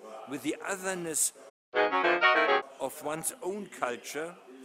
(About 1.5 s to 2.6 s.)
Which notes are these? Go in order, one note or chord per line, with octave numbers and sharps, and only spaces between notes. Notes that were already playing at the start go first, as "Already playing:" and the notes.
G#2 B2 G#3
F#3 C#4
F2 D3 E3 F3
F#4 A#4 D#5
D#3 A3 A#3 C4 E4
B2 D#3 F#3 C#4 G4 G#4